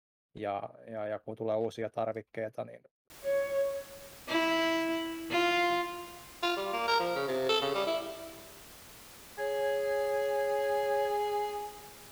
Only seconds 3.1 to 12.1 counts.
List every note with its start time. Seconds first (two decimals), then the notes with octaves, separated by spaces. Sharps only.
3.24 C#5
4.28 E4
5.30 F4
6.43 F4
6.57 G3
6.73 A#3
6.88 A#4
6.99 F3
7.15 C#3
7.28 C3
7.49 A4
7.61 C#3
7.74 G3
7.87 E4
9.38 G#4 C#5